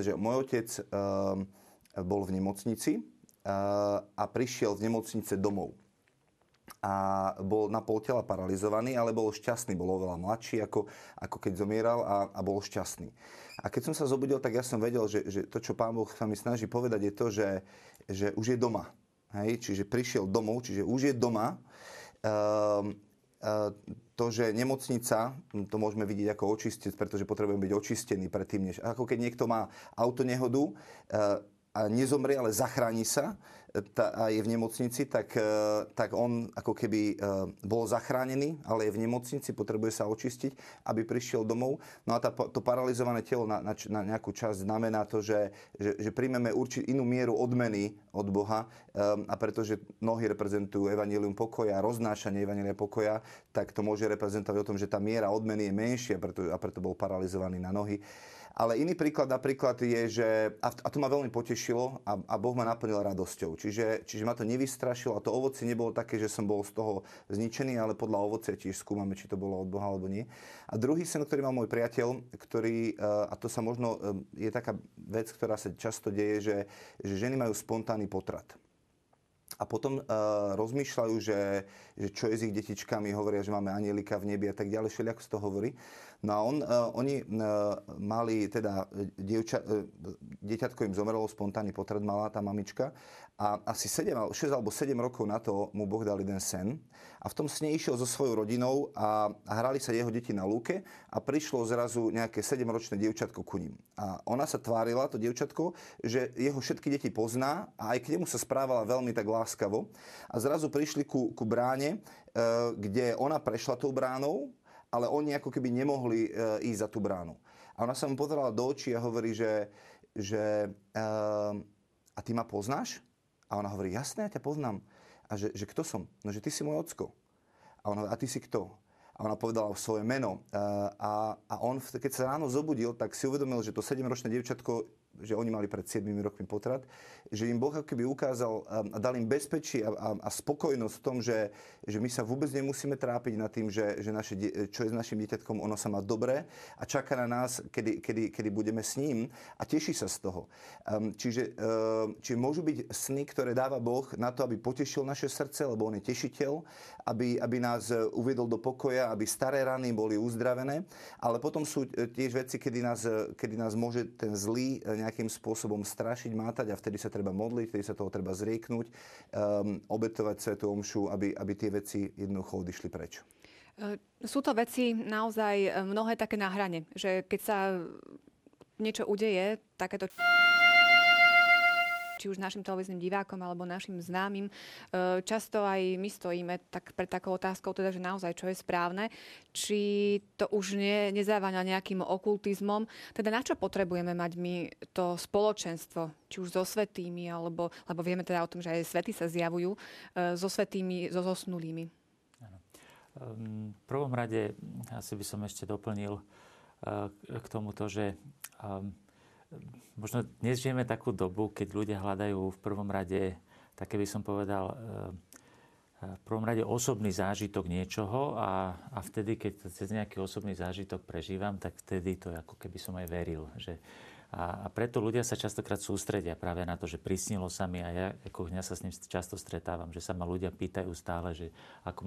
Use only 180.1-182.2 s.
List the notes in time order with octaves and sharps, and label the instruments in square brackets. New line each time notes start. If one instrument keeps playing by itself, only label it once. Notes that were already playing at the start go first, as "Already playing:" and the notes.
[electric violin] F5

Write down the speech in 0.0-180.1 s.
že môj otec uh, bol v nemocnici uh, a prišiel z nemocnice domov a bol na pol tela paralizovaný, ale bol šťastný, bol oveľa mladší, ako, ako keď zomieral a, a bol šťastný. A keď som sa zobudil, tak ja som vedel, že, že to, čo Pán Boh sa mi snaží povedať, je to, že, že už je doma. Hej? Čiže prišiel domov, čiže už je doma. Um, to, že nemocnica, to môžeme vidieť ako očistec, pretože potrebujeme byť očistení predtým, než... Ako keď niekto má autonehodu, a nezomrie, ale zachráni sa a je v nemocnici, tak, e, tak on ako keby e, bol zachránený, ale je v nemocnici, potrebuje sa očistiť, aby prišiel domov. No a tá, to paralizované telo na, na, na nejakú časť znamená to, že, že, že príjmeme určitú inú mieru odmeny od Boha e, a pretože nohy reprezentujú evanilium pokoja, roznášanie evanília pokoja, tak to môže reprezentovať o tom, že tá miera odmeny je menšia preto, a preto bol paralizovaný na nohy. Ale iný príklad napríklad je, že, a, to ma veľmi potešilo a, a Boh ma naplnil radosťou. Čiže, čiže ma to nevystrašilo a to ovocie nebolo také, že som bol z toho zničený, ale podľa ovocia tiež skúmame, či to bolo od Boha alebo nie. A druhý sen, ktorý mal môj priateľ, ktorý, e, a to sa možno, e, je taká vec, ktorá sa často deje, že, že ženy majú spontánny potrat a potom uh, rozmýšľajú, že, že čo je s ich detičkami, hovoria, že máme anielika v nebi a tak ďalej, všelijako sa to hovorí. No a on, uh, oni uh, mali teda, dievča, uh, dieťatko im zomrelo, spontánny potred mala tá mamička a asi 7, 6 alebo 7 rokov na to mu Boh dal jeden sen a v tom sne išiel so svojou rodinou a, a hrali sa jeho deti na lúke a prišlo zrazu nejaké 7-ročné dievčatko ku ním. A ona sa tvárila, to dievčatko, že jeho všetky deti pozná a aj k nemu sa správala veľmi tak láskavo. A zrazu prišli ku, ku bráne, e, kde ona prešla tou bránou, ale oni ako keby nemohli e, ísť za tú bránu. A ona sa mu pozerala do očí a hovorí, že, že e, a ty ma poznáš? A ona hovorí, jasné, ja ťa poznám. A že, že kto som? No, že ty si môj ocko. A ona hovorí, a ty si kto? A ona povedala svoje meno. A, a on, keď sa ráno zobudil, tak si uvedomil, že to 7-ročné dievčatko že oni mali pred 7 rokmi potrat, že im Boh keby ukázal a dal im bezpečie a, a, a spokojnosť v tom, že, že my sa vôbec nemusíme trápiť nad tým, že, že naše, čo je s našim dieťatkom, ono sa má dobre a čaká na nás, kedy, kedy, kedy budeme s ním a teší sa z toho. Um, čiže, um, čiže môžu byť sny, ktoré dáva Boh na to, aby potešil naše srdce, lebo on je tešiteľ, aby, aby nás uviedol do pokoja, aby staré rany boli uzdravené, ale potom sú e, tiež veci, kedy nás, kedy nás môže ten zlý e, nejakým spôsobom strašiť, mátať a vtedy sa treba modliť, vtedy sa toho treba zrieknúť, um, obetovať Svetu Omšu, aby, aby tie veci jednoducho odišli preč. E, sú to veci naozaj e, mnohé také na hrane, že keď sa niečo udeje, takéto